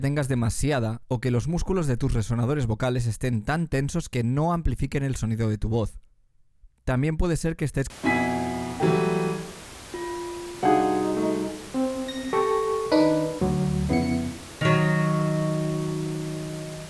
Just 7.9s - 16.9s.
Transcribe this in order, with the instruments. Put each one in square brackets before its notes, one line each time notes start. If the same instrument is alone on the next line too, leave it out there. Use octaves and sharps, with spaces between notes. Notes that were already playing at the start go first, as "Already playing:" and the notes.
[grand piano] F2 B2 E4 G#5 B6
E3 F#3 G3 A3 G4
[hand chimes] F4
[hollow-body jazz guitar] C2 G#4 [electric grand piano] D4 F5 F#5 [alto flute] D#4 [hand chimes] F#4
[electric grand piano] A3
[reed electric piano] C4
[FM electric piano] A#6
[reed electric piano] G4 A4 C#6
[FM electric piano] D#3 D4 D#4 [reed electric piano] B4
[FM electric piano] D2 [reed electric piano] F#3
[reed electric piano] F2 B3 E4 [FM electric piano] C#3 C#7
[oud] D#3 F#3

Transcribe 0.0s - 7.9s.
tengas demasiada o que los músculos de tus resonadores vocales estén tan tensos que no amplifiquen el sonido de tu voz, también puede ser que estés